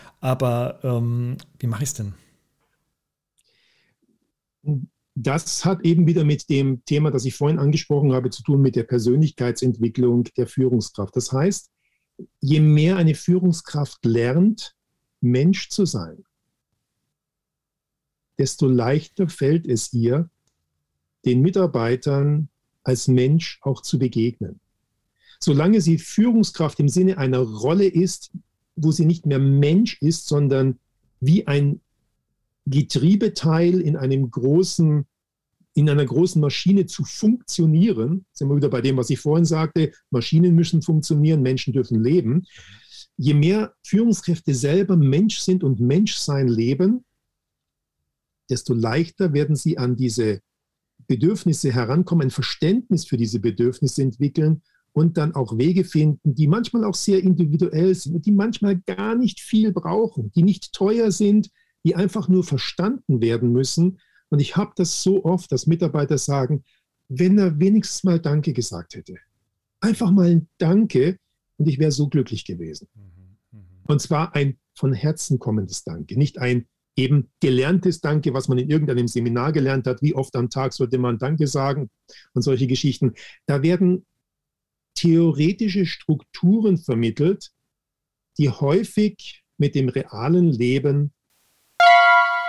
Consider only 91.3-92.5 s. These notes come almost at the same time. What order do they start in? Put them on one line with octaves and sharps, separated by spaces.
F5 C#6 B5